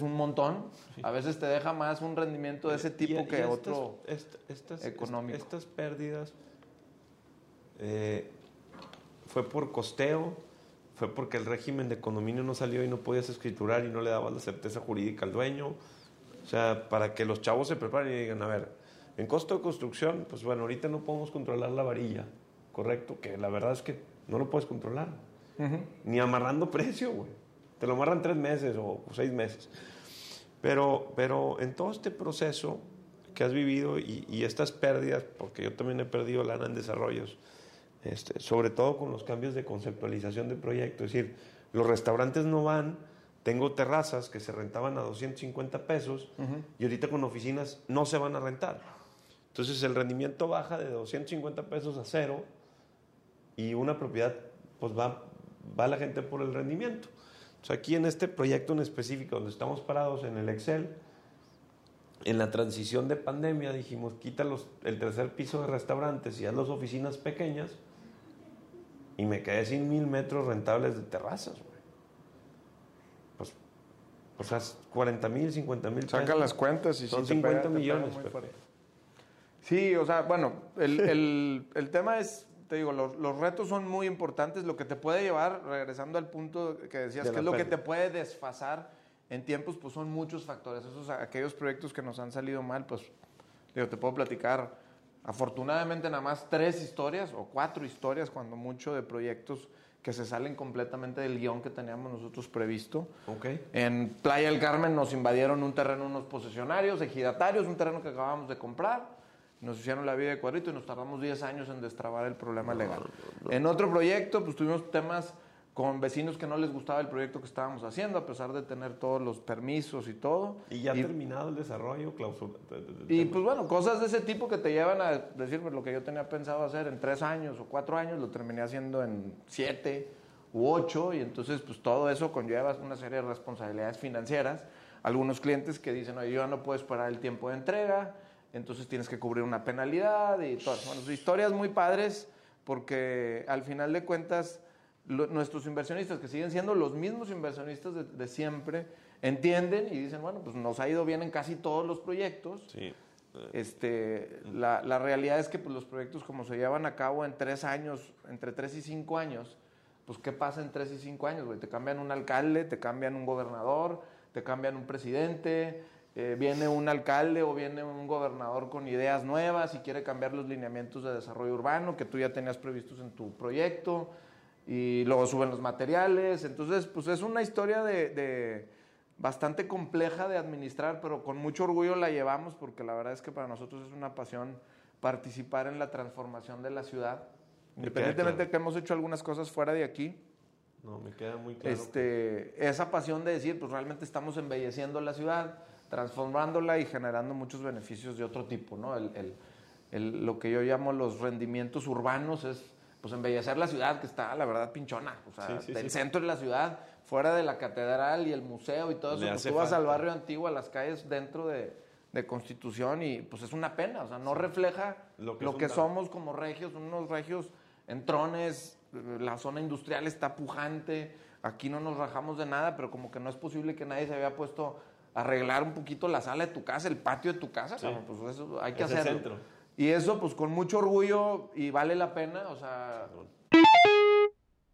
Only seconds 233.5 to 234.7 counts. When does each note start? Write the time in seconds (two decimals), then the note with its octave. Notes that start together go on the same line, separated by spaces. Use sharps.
233.54 E4
233.64 A5
233.75 F5
233.85 G#4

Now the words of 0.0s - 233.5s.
un montón, a veces te deja más un rendimiento de ese tipo que otro estas, económico. Estas pérdidas eh, fue por costeo, fue porque el régimen de condominio no salió y no podías escriturar y no le dabas la certeza jurídica al dueño, o sea, para que los chavos se preparen y digan, a ver, en costo de construcción, pues bueno, ahorita no podemos controlar la varilla, correcto, que la verdad es que no lo puedes controlar ni amarrando precio, güey. Te lo amarran tres meses o seis meses. Pero, pero en todo este proceso que has vivido y, estas pérdidas, porque yo también he perdido lana en desarrollos, este, sobre todo con los cambios de conceptualización de proyectos. Es decir, los restaurantes no van, tengo terrazas que se rentaban a 250 pesos y ahorita con oficinas no se van a rentar. Entonces el rendimiento baja de 250 pesos a cero y una propiedad pues va va la gente por el rendimiento. aquí en este proyecto en específico, donde estamos parados en el Excel, en la transición de pandemia dijimos, quita el tercer piso de restaurantes y haz las oficinas pequeñas, y me quedé sin mil metros rentables de terrazas, güey. Pues, o sea, 40 mil, 50 mil Saca las cuentas y son 50 millones. Sí, o sea, bueno, el, el tema es te digo, los, los, retos son muy importantes. Lo que te puede llevar, regresando al punto que decías, que es lo que te puede desfasar en tiempos, pues son muchos factores. Esos, aquellos proyectos que nos han salido mal, pues, digo, te puedo platicar, afortunadamente, nada más tres historias o cuatro historias, cuando mucho, de proyectos que se salen completamente del guion que teníamos nosotros previsto. Okay. En Playa del Carmen nos invadieron un terreno unos posesionarios, ejidatarios, un terreno que acabábamos de comprar nos hicieron la vida de cuadrito y nos tardamos 10 años en destrabar el problema legal. En otro proyecto, pues tuvimos temas con vecinos que no les gustaba el proyecto que estábamos haciendo, a pesar de tener todos los permisos y todo. Y ya ha terminado el desarrollo, clausura. Y pues bueno, cosas de ese tipo que te llevan a decirme lo que yo tenía pensado hacer en tres años o cuatro años, lo terminé haciendo en siete u ocho, y entonces pues todo eso conlleva una serie de responsabilidades financieras. Algunos clientes que dicen, oye, yo ya no puedo esperar el tiempo de entrega, entonces tienes que cubrir una penalidad y todas. Bueno, historias muy padres porque al final de cuentas nuestros inversionistas, que siguen siendo los mismos inversionistas de, siempre, entienden y dicen, bueno, pues nos ha ido bien en casi todos los proyectos. Sí. Este, la, la, realidad es que pues, los proyectos como se llevan a cabo en tres años, entre tres y cinco años, pues ¿qué pasa en tres y cinco años? Güey? Te cambian un alcalde, te cambian un gobernador, te cambian un presidente, eh, viene un alcalde o viene un gobernador con ideas nuevas y quiere cambiar los lineamientos de desarrollo urbano que tú ya tenías previstos en tu proyecto y luego suben los materiales. Entonces, pues es una historia de, bastante compleja de administrar, pero con mucho orgullo la llevamos porque la verdad es que para nosotros es una pasión participar en la transformación de la ciudad. Independientemente de que hemos hecho algunas cosas fuera de aquí. No, me queda muy claro. Este, Esa pasión de decir, pues realmente estamos embelleciendo la ciudad transformándola y generando muchos beneficios de otro tipo, ¿no? El, el, lo que yo llamo los rendimientos urbanos es pues embellecer la ciudad que está la verdad pinchona, o sea, del centro de la ciudad, fuera de la catedral y el museo y todo eso, pues tú vas al barrio antiguo, a las calles dentro de, de, Constitución y pues es una pena, o sea, no refleja lo que, lo que somos como regios, unos regios en trones, la zona industrial está pujante, aquí no nos rajamos de nada, pero como que no es posible que nadie se había puesto arreglar un poquito la sala de tu casa, el patio de tu casa, pues eso hay que hacerlo. Y eso pues con mucho orgullo y vale la pena, o sea,